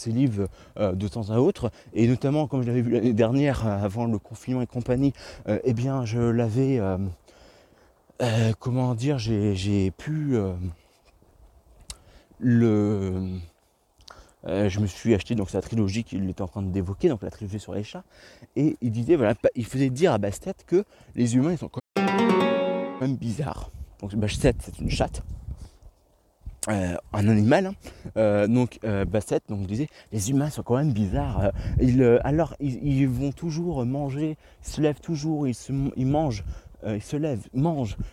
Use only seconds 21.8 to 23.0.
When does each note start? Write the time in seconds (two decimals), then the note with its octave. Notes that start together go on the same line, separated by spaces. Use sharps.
21.97 G3
22.07 G3
22.18 A#3
22.29 F#3
22.40 C#4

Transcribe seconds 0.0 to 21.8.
livres de temps à autre, et notamment comme je l'avais vu l'année dernière, avant le confinement et compagnie, eh bien je l'avais... comment dire, j'ai pu le euh, je me suis acheté donc sa trilogie qu'il était en train d'évoquer, donc la trilogie sur les chats, et il disait voilà, il faisait dire à Bastet que les humains ils sont quand